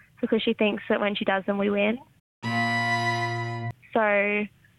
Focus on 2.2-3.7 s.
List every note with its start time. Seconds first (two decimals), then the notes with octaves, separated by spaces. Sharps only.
2.44 A#2 F4 B5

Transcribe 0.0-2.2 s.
because she thinks that when she does them, we win.